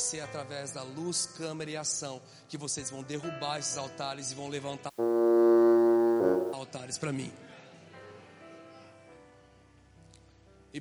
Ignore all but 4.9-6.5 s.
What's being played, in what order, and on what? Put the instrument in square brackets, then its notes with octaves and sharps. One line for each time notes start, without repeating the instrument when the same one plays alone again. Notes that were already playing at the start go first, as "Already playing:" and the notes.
[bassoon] A#2
F#2